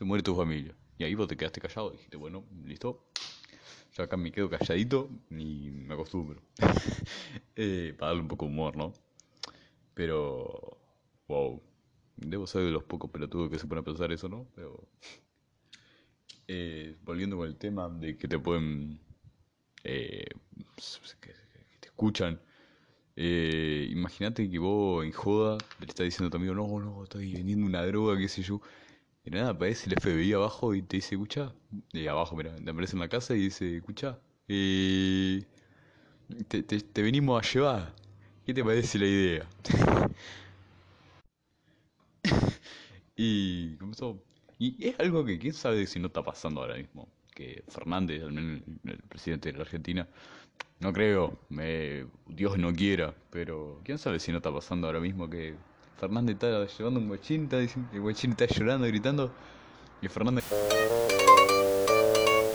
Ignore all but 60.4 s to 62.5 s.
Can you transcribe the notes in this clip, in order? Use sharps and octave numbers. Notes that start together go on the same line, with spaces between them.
G#2
A2 D#5
A#2
G2 D5
C#5
C5
C#5
G2 D5
A2 D5
D5
C#5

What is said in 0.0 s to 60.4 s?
muere tu familia. Y ahí vos te quedaste callado. Dijiste, bueno, listo. Yo acá me quedo calladito y me acostumbro. eh, para darle un poco de humor, ¿no? Pero, wow. Debo ser de los pocos pelotudos que se ponen a pensar eso, ¿no? Pero, eh, volviendo con el tema de que te pueden, eh, que, te escuchan. Eh, imagínate que vos en joda le estás diciendo a tu amigo, no, no, estoy vendiendo una droga, qué sé yo. Y nada, aparece el FBI abajo y te dice, escucha. Y abajo, mira, te aparece en la casa y dice, escucha. Eh, te, te, te venimos a llevar. ¿Qué te parece la idea? Y comenzó. Y es algo que quién sabe si no está pasando ahora mismo. Que Fernández, al menos el, presidente de la Argentina, no creo, me, Dios no quiera, pero quién sabe si no está pasando ahora mismo que Fernández está llevando un guachín, está diciendo- el guachín está llorando, gritando, y Fernando